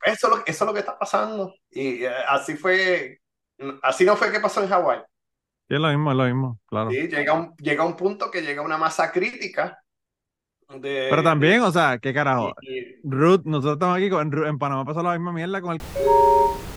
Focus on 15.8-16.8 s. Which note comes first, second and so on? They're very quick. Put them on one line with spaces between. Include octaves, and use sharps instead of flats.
C#5 G4 G#4 A#5